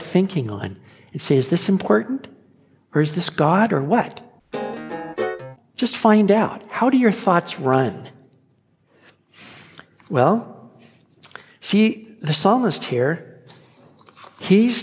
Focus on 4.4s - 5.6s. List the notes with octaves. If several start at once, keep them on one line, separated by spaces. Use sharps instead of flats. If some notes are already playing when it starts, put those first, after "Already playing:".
D2 G#3 A#3 C4
D#3 A#3
D#2 G#2 E3 D#4
F#4 A4 C5 D5 D#5 F#5
C3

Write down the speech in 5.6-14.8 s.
Just find out. How do your thoughts run? Well, see, the psalmist here He's